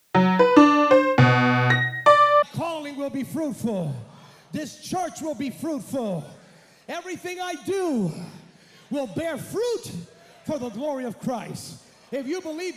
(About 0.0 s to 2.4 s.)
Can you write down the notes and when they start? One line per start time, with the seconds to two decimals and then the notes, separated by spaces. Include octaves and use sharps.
0.15 F#3
0.39 B4
0.56 D4
0.91 C5
1.18 B2
1.70 A#6
2.06 D5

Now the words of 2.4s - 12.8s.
calling will be fruitful. This church will be fruitful. Everything I do will bear fruit for the glory of Christ. If you believe